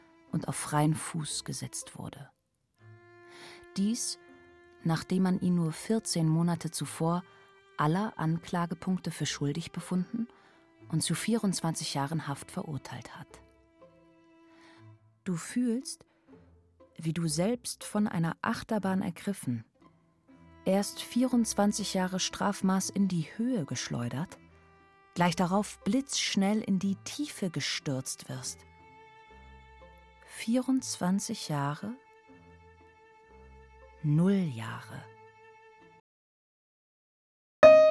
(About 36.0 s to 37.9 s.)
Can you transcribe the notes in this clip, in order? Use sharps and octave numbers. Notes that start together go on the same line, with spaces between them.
D#5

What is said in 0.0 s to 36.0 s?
und auf freien Fuß gesetzt wurde. Dies, nachdem man ihn nur 14 Monate zuvor aller Anklagepunkte für schuldig befunden und zu 24 Jahren Haft verurteilt hat. Du fühlst, wie du selbst von einer Achterbahn ergriffen erst 24 Jahre Strafmaß in die Höhe geschleudert, gleich darauf blitzschnell in die Tiefe gestürzt wirst. 24 Jahre? Null Jahre.